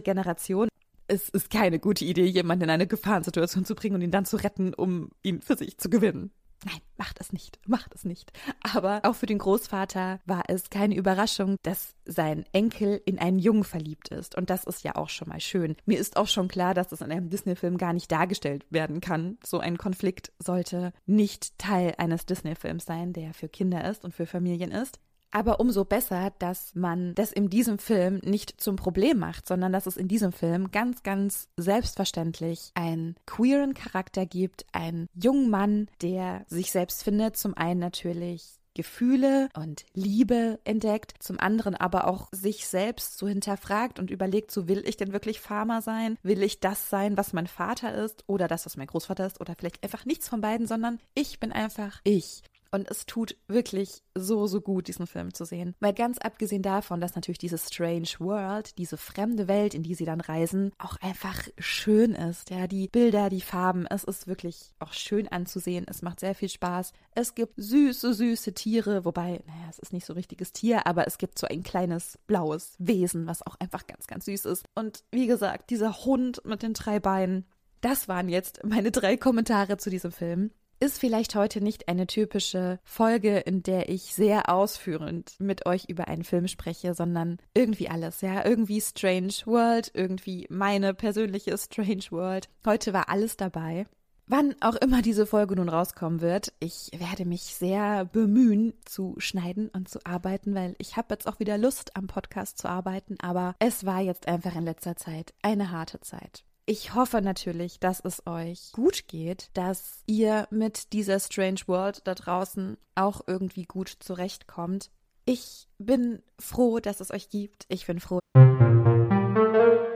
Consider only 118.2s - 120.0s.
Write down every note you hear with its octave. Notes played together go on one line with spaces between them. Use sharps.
C3
A#2
A#2
G3
A3
A3
A#3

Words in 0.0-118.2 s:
Generation. Es ist keine gute Idee, jemanden in eine Gefahrensituation zu bringen und ihn dann zu retten, um ihn für sich zu gewinnen. Nein, mach das nicht, mach das nicht. Aber auch für den Großvater war es keine Überraschung, dass sein Enkel in einen Jungen verliebt ist. Und das ist ja auch schon mal schön. Mir ist auch schon klar, dass es in einem Disney-Film gar nicht dargestellt werden kann. So ein Konflikt sollte nicht Teil eines Disney-Films sein, der für Kinder ist und für Familien ist. Aber umso besser, dass man das in diesem Film nicht zum Problem macht, sondern dass es in diesem Film ganz, ganz selbstverständlich einen queeren Charakter gibt, einen jungen Mann, der sich selbst findet, zum einen natürlich Gefühle und Liebe entdeckt, zum anderen aber auch sich selbst so hinterfragt und überlegt, so will ich denn wirklich Farmer sein? Will ich das sein, was mein Vater ist oder das, was mein Großvater ist oder vielleicht einfach nichts von beiden, sondern ich bin einfach ich. Und es tut wirklich so, so gut, diesen Film zu sehen. Weil ganz abgesehen davon, dass natürlich diese Strange World, diese fremde Welt, in die sie dann reisen, auch einfach schön ist. Ja, die Bilder, die Farben, es ist wirklich auch schön anzusehen. Es macht sehr viel Spaß. Es gibt süße, süße Tiere, wobei, naja, es ist nicht so richtiges Tier, aber es gibt so ein kleines blaues Wesen, was auch einfach ganz, ganz süß ist. Und wie gesagt, dieser Hund mit den drei Beinen. Das waren jetzt meine drei Kommentare zu diesem Film ist vielleicht heute nicht eine typische Folge, in der ich sehr ausführend mit euch über einen Film spreche, sondern irgendwie alles, ja, irgendwie Strange World, irgendwie meine persönliche Strange World. Heute war alles dabei. Wann auch immer diese Folge nun rauskommen wird, ich werde mich sehr bemühen zu schneiden und zu arbeiten, weil ich habe jetzt auch wieder Lust am Podcast zu arbeiten, aber es war jetzt einfach in letzter Zeit eine harte Zeit. Ich hoffe natürlich, dass es euch gut geht, dass ihr mit dieser Strange World da draußen auch irgendwie gut zurechtkommt. Ich bin froh, dass es euch gibt. Ich bin froh,